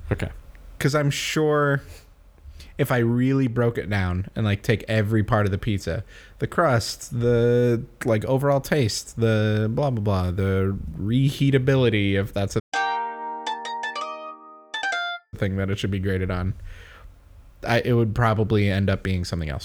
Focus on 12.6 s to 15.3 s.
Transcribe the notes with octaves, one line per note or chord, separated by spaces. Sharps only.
A#3 D#4 G4 G5
A5
A#5
A5
D5
D#5
A5
G5
F5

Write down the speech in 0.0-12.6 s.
Okay. Because I'm sure if I really broke it down and like take every part of the pizza, the crust, the like overall taste, the blah blah blah, the reheatability, if that's a